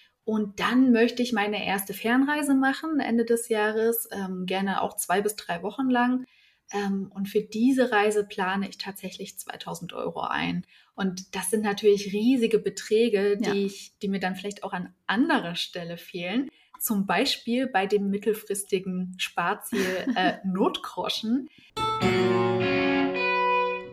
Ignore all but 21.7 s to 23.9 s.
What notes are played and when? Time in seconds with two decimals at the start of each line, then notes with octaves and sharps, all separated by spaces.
21.77 A4
22.02 A#2 F#3
22.62 C#4 F4
23.16 B4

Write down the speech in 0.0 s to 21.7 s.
Und dann möchte ich meine erste Fernreise machen, Ende des Jahres, ähm, gerne auch zwei bis drei Wochen lang. Ähm, und für diese Reise plane ich tatsächlich 2000 Euro ein. Und das sind natürlich riesige Beträge, die, ja. ich, die mir dann vielleicht auch an anderer Stelle fehlen. Zum Beispiel bei dem mittelfristigen Sparziel äh, Notgroschen.